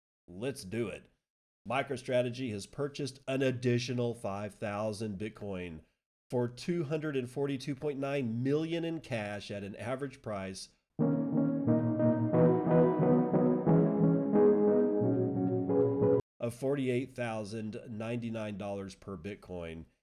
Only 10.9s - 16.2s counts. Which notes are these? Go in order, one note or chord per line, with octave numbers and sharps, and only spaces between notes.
D#3 A#3 C#4
D#3 A#3 C#4
A#2 A#3 D#4
A#2 A#3 D#4
E3 B3 D#4 F#4 B4
E3 B3 D#4 F#4 B4
D#3 F#3 B3
D#3 F#3 B3
E3 G#3 C#4
E3 G#3 C#4
G#3 B3 D#4 G#4
G#3 B3 D#4 G#4
A#2 F#3 C#4 F#4
A#2 F#3 C#4 F#4
A#2 F#3 C#4 G#4 B4
A#2 F#3 C#4 G#4 B4